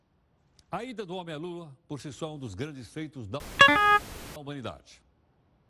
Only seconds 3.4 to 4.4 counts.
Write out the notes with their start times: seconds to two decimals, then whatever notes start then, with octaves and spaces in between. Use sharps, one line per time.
3.61 C#5
3.68 D4
3.76 G#4